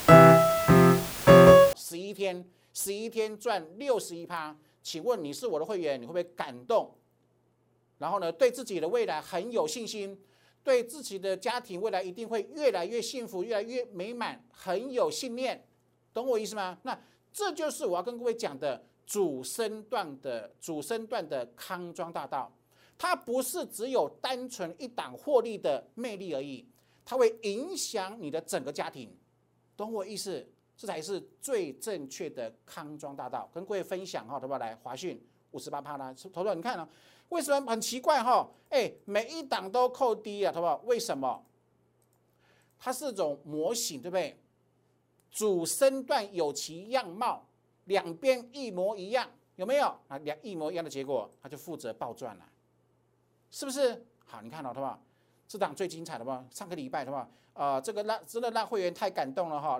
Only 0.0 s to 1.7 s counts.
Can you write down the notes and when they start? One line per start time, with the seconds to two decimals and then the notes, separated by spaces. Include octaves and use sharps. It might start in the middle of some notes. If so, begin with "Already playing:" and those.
0.08 C3 E3 E5
0.68 C3 F3
1.27 C3 F3 C#5
1.47 C#5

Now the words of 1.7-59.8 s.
十一天，十一天赚六十一趴，请问你是我的会员，你会不会感动？然后呢，对自己的未来很有信心，对自己的家庭未来一定会越来越幸福，越来越美满，很有信念，懂我意思吗？那这就是我要跟各位讲的主升段的主升段的康庄大道，它不是只有单纯一档获利的魅力而已。它会影响你的整个家庭，懂我意思？这才是最正确的康庄大道，跟各位分享哈，好不好？来，华讯五十八趴啦，投资你看啊，为什么很奇怪哈？哎，每一档都扣低啊，好不好？为什么？它是种模型，对不对？主身段有其样貌，两边一模一样，有没有啊？两一模一样的结果，它就负责暴赚了，是不是？好，你看到，好不好？这档最精彩的吧？上个礼拜的吧？啊，这个让真的让会员太感动了哈！